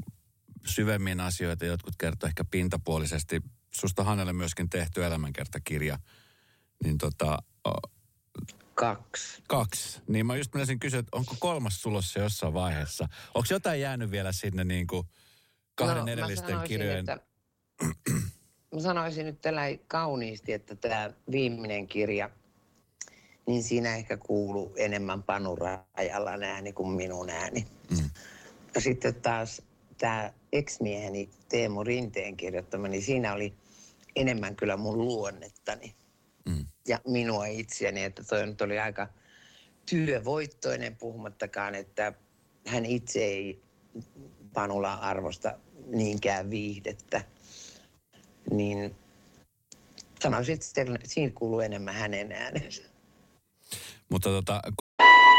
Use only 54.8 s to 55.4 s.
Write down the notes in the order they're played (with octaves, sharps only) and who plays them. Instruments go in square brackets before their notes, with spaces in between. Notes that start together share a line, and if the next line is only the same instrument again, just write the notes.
[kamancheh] B5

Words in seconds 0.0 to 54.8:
syvemmin asioita, jotkut kertoo ehkä pintapuolisesti. Susta Hannelle myöskin tehty elämänkertakirja. Niin tota, Kaksi. Kaksi. Niin mä just menisin kysyä, että onko kolmas tulossa jossain vaiheessa? Onko jotain jäänyt vielä sinne niin kuin kahden no, edellisten kirjojen? Että, mä sanoisin nyt tällä kauniisti, että tämä viimeinen kirja, niin siinä ehkä kuuluu enemmän Panu Rajalan ääni kuin minun ääni. Mm. Ja sitten taas tämä ex-mieheni Teemu Rinteen kirjoittama, niin siinä oli enemmän kyllä mun luonnettani mm. ja minua itseäni, että toi nyt oli aika työvoittoinen puhumattakaan, että hän itse ei Panula arvosta niinkään viihdettä, niin sanoisin, että siinä kuuluu enemmän hänen äänensä. Mutta tota,